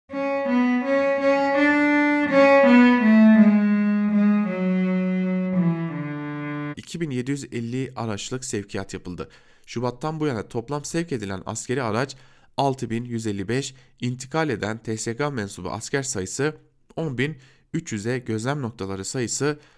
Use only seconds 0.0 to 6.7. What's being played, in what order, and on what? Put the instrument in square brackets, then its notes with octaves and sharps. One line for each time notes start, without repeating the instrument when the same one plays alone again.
[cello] C#4
B3
C#4
C#4
D4
C#4
B3
A3
G#3
G#3
F#3
E3
D3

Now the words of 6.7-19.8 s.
2750 araçlık sevkiyat yapıldı. Şubattan bu yana toplam sevk edilen askeri araç 6155, intikal eden TSK mensubu asker sayısı 10300'e gözlem noktaları sayısı